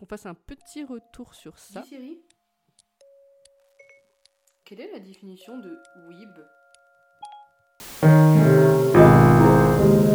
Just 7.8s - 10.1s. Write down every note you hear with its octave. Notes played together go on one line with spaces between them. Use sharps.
D#3 C#5
C3 A3 C#4
G#1 B2 F4 G#4 D#5
E4 G#4 C5
D#2 C#3 G#3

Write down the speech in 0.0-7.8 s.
fasse un petit retour sur ça. Dis quelle est la définition de weeb?